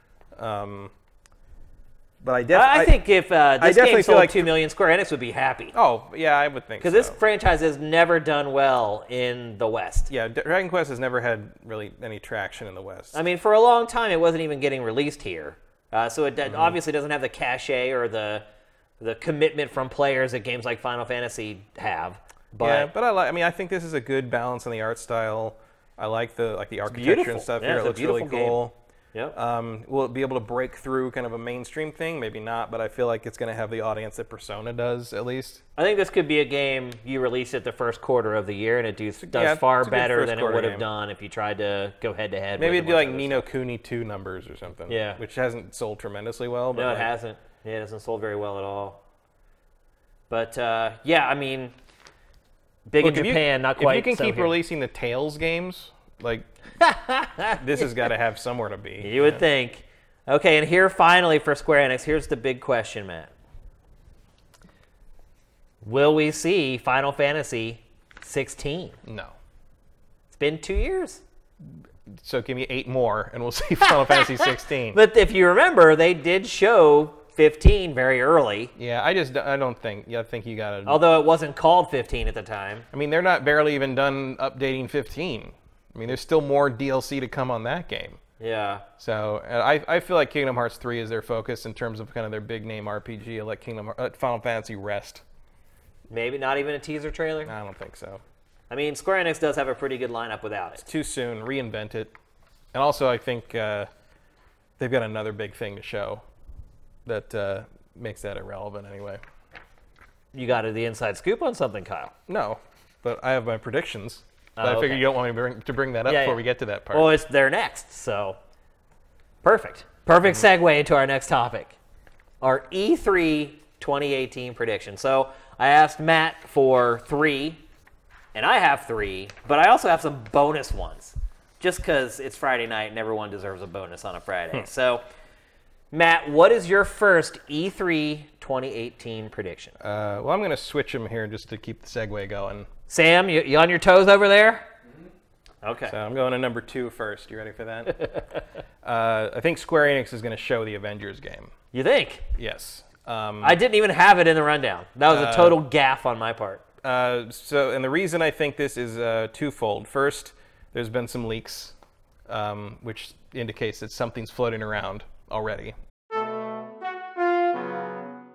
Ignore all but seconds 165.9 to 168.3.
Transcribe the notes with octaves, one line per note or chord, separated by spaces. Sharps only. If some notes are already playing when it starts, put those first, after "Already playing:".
B2 A3 A4
F#4
F4
C#3 F#3 B3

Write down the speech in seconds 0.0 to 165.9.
Um, but I, def- I, I think if uh, I this game definitely sold like- two million, Square Enix would be happy Oh yeah, I would think because so. this franchise has never done well in the West. yeah, Dragon Quest has never had really any traction in the West. I mean, for a long time, it wasn't even getting released here, uh, so it Mm-hmm. obviously doesn't have the cachet or the the commitment from players that games like Final Fantasy have. But yeah, but I like. I mean, I think this is a good balance in the art style. I like the like the architecture and stuff Yeah, here. It looks really cool. game. Yep. Um, will it be able to break through kind of a mainstream thing? Maybe not, but I feel like it's going to have the audience that Persona does, at least. I think this could be a game you release it the first quarter of the year, and it does, does Yeah, far it's a good better than it would have done if you tried to go head to head. Maybe it'd be like Ni no. Kuni 2 numbers or something. Yeah. Which hasn't sold tremendously well. But No, it like, hasn't. Yeah, it hasn't sold very well at all. But uh, yeah, I mean, big Look, in if you- Japan, not quite. If you can so keep here. releasing the Tales games, like, this has got to have somewhere to be. You would think. Okay, and here finally for Square Enix, here's the big question, Matt. Will we see Final Fantasy 16? No. It's been two years. So give me eight more, and we'll see Final Fantasy 16. But if you remember, they did show 15 very early, Yeah, I just I don't think. Yeah, I think you got to. although it wasn't called 15 at the time. I mean, they're not barely even done updating 15. I mean, there's still more DLC to come on that game. Yeah. So I, I feel like Kingdom Hearts 3 is their focus in terms of kind of their big name RPG, I like Kingdom uh, Final Fantasy Rest. Maybe not even a teaser trailer. I don't think so. I mean, Square Enix does have a pretty good lineup without it. It's too soon. Reinvent it. And also, I think uh, they've got another big thing to show that uh, makes that irrelevant anyway. You got the inside scoop on something, Kyle. No, but I have my predictions. But Oh, I figure okay. you don't want me to bring, to bring that up Yeah, before yeah. we get to that part. Well, it's there next, so perfect. Perfect mm-hmm. segue into our next topic, our E E3 2018 prediction. So I asked Matt for three, and I have three, but I also have some bonus ones, just because it's Friday night and everyone deserves a bonus on a Friday. Hmm. So, Matt, what is your first E E3 2018 prediction? Uh, well, I'm going to switch them here just to keep the segue going. Sam, you, you on your toes over there? Okay. So I'm going to number two first. You ready for that? uh, I think Square Enix is going to show the Avengers game. You think? Yes. Um, I didn't even have it in the rundown. That was a total gaff on my part. uh, so, and the reason I think this is uh, twofold. First, there's been some leaks, um, which indicates that something's floating around already.